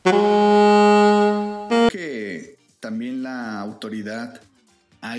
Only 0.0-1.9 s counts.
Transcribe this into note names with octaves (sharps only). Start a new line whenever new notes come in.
F#3
G#3
A#3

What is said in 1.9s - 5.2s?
que también la autoridad ha